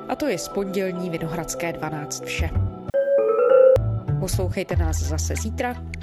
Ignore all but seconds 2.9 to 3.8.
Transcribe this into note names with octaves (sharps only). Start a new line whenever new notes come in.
C#5
A4
A#4
B4
C5